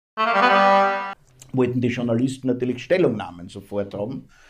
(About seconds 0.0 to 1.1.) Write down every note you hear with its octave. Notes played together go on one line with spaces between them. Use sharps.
A3
A#3
G3
B3
G3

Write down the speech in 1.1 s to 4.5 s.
wollten die Journalisten natürlich Stellungnahmen sofort haben.